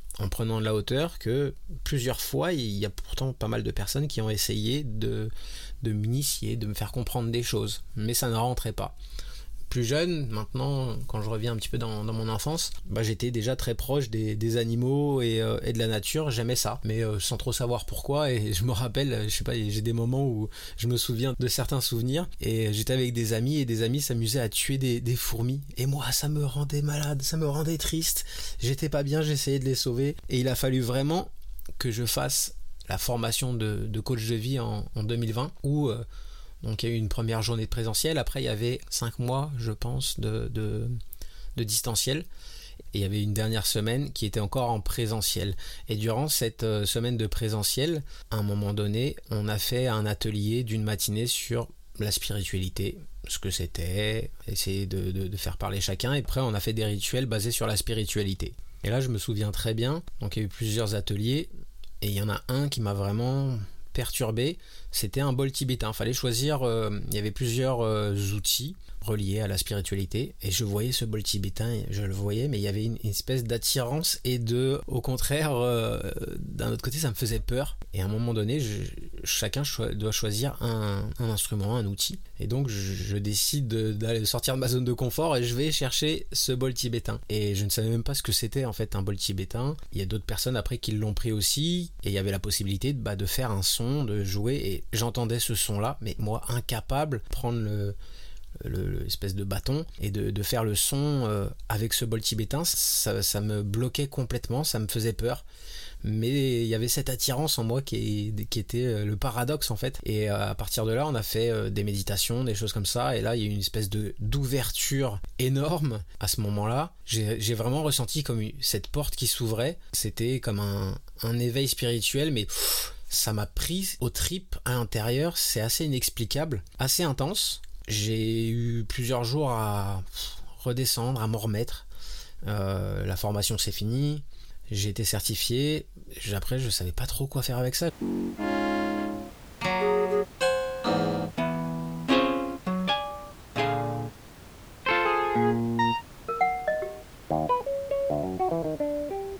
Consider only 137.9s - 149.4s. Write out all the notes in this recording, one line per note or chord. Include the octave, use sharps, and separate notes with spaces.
F#1
G#2 C#4 F4
F#3 A#3
G#4
G#4
C5 F#5 G#5 C6
E2 G#2 A#3
E3 B3
C4 C#4 F4 G#4 C5 C#5
F#3
D5 G#5
A#2 D3 G#4 F5
F4 A4 C5
G#4
A#2
A#5
A#4
F#5
D#5
G4
D#2
B4
C#5
C#5
D2
F#2
F#4
E3
D#3
D4
G4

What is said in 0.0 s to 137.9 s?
en prenant de la hauteur, que plusieurs fois, il y a pourtant pas mal de personnes qui ont essayé de, de m'initier, de me faire comprendre des choses. Mais ça ne rentrait pas plus jeune, maintenant, quand je reviens un petit peu dans, mon enfance, bah, j'étais déjà très proche des, animaux euh, et, de la nature. J'aimais ça, mais euh, sans trop savoir pourquoi. Et je me rappelle, je sais pas, j'ai des moments où je me souviens de certains souvenirs. Et j'étais avec des amis et des amis s'amusaient à tuer des, fourmis. Et moi, ça me rendait malade, ça me rendait triste. J'étais pas bien, j'essayais de les sauver. Et il a fallu vraiment que je fasse la formation de, coach de vie en, 2020 où euh, donc il y a eu une première journée de présentiel, après il y avait cinq mois, je pense, de, de, distanciel. Et il y avait une dernière semaine qui était encore en présentiel. Et durant cette euh, semaine de présentiel, à un moment donné, on a fait un atelier d'une matinée sur la spiritualité, ce que c'était, essayer de, de, faire parler chacun. Et après, on a fait des rituels basés sur la spiritualité. Et là, je me souviens très bien, donc il y a eu plusieurs ateliers, et il y en a un qui m'a vraiment perturbé, c'était un bol tibétain. Il fallait choisir, euh, il y avait plusieurs euh, outils reliés à la spiritualité, et je voyais ce bol tibétain, je le voyais, mais il y avait une, espèce d'attirance et de, au contraire, euh, d'un autre côté, ça me faisait peur. Et à un moment donné, chacun doit choisir un, instrument, un outil. Et donc, je, décide d'aller sortir de ma zone de confort et je vais chercher ce bol tibétain. Et je ne savais même pas ce que c'était en fait un bol tibétain. Il y a d'autres personnes après qui l'ont pris aussi, et il y avait la possibilité bah, de faire un son, de jouer, et j'entendais ce son-là, mais moi incapable de prendre le, l'espèce de bâton et de, faire le son euh, avec ce bol tibétain, ça, ça, me bloquait complètement, ça me faisait peur. Mais il y avait cette attirance en moi qui, qui était euh, le paradoxe en fait. Et euh, à partir de là, on a fait des méditations, des choses comme ça. Et là, il y a eu une espèce de d'ouverture énorme à ce moment-là. J'ai vraiment ressenti comme cette porte qui s'ouvrait. C'était comme un, un éveil spirituel, mais ça m'a pris au trip à l'intérieur, c'est assez inexplicable, assez intense. J'ai eu plusieurs jours à redescendre, à m'en remettre. Euh, la formation c'est fini, j'ai été certifié. Après, je savais pas trop quoi faire avec ça.